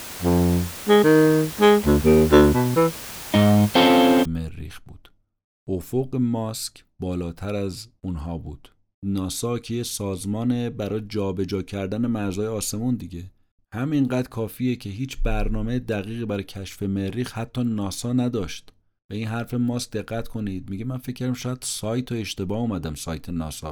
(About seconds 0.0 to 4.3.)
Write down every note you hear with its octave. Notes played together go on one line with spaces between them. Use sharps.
F2
G#3
D#3
G#3
D2
D#2
D2
B2
E3
G#2 D#4
C4 C#4 F4 A4